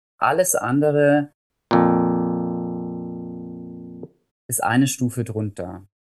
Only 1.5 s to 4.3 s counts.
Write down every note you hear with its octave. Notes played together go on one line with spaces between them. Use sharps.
F2 A#2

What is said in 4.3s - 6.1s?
ist eine Stufe drunter.